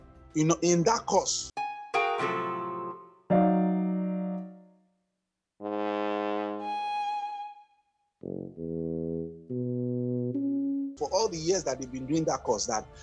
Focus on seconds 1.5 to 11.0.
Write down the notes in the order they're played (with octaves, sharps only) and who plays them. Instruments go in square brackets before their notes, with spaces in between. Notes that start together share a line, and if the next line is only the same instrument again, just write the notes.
[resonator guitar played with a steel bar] G#5
F#4 G#4 A#4 F5 G5 A#5
A2 C3 F3 F#3 A4
[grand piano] F#3 D#4 D5 F5
[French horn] G#2
[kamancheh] G#5
[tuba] F#1
E2
B2
C#4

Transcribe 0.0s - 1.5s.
you know, in that course